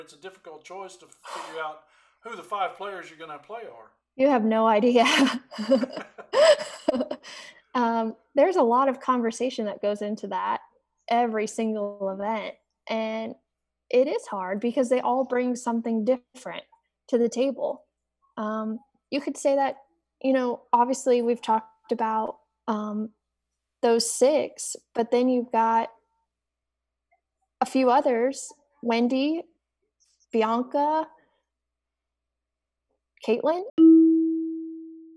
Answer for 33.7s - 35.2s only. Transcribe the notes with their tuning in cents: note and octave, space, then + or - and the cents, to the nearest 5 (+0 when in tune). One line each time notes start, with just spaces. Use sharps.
E4 -30